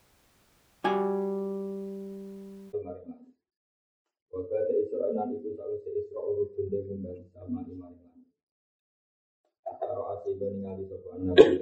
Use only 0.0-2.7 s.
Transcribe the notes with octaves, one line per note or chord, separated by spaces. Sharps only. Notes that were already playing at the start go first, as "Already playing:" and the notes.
G3 F#4 G#5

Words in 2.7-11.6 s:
imari mari. Wabata Isra nang iku sause Isra urutun dan munggah sama imari mari. Ataro asiba ningali sapa nabi